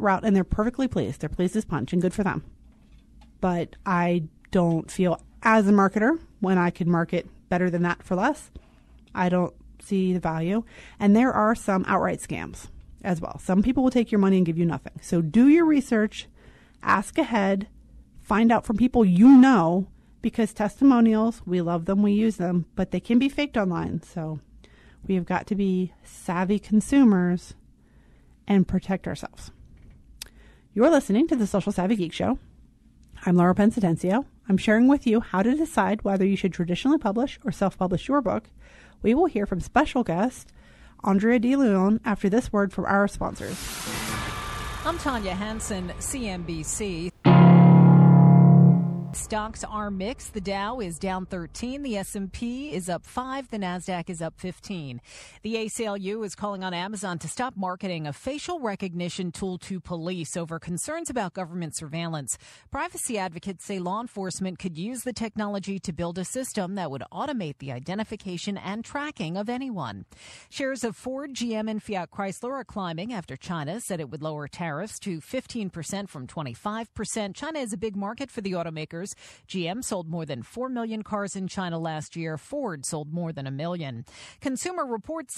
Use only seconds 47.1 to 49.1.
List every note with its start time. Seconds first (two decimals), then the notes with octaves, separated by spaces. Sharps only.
47.26 C#3 F3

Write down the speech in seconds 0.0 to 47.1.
route and they're perfectly pleased. They're pleased as punch and good for them. But I don't feel as a marketer when I could market better than that for less. I don't see the value. And there are some outright scams as well. Some people will take your money and give you nothing. So do your research, ask ahead, find out from people you know because testimonials, we love them, we use them, but they can be faked online. So we have got to be savvy consumers and protect ourselves. You're listening to the Social Savvy Geek Show. I'm Laura Pence Atencio. I'm sharing with you how to decide whether you should traditionally publish or self publish your book. We will hear from special guest Andrea DeLeon after this word from our sponsors. I'm Tanya Hanson, CNBC.